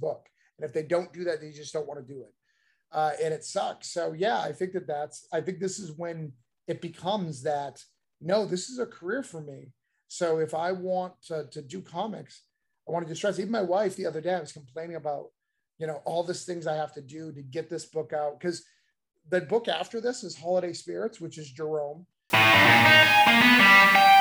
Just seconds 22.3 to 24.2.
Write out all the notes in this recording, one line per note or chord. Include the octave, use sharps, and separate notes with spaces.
A2
G2
A#2
D#4
G#5
A#3
B3
G3
G5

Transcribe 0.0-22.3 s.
book and if they don't do that, they just don't want to do it. Uh, and it sucks. So yeah, I think that that's, I think this is when it becomes that, no, this is a career for me. So if I want to, to do comics, I want to do stress. Even my wife the other day, I was complaining about, you know, all these things I have to do to get this book out. Cause the book after this is Holiday Spirits, which is Jerome.